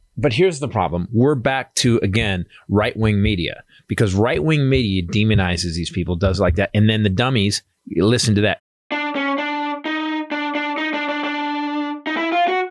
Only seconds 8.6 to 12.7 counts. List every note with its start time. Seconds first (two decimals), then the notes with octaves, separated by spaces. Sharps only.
8.92 D4
9.15 C#4
9.38 D4
9.85 D#4
10.31 D4
10.55 D4
10.78 D#4
10.94 D4
11.09 D4
11.24 D4
12.07 D#4
12.17 E4
12.32 F4
12.48 F#4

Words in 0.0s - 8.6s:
But here's the problem. We're back to again right wing media because right wing media demonizes these people, does like that, and then the dummies listen to that.